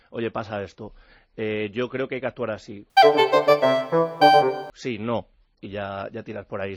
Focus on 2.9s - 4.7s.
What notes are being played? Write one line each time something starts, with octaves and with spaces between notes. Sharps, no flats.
G5
D3 E5
D3
C3 A4
D3 C5
D3 D5
C3 E5
E3
D3 G5
D3
C3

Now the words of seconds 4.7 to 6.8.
Sí, no y ya, ya tiras por ahí.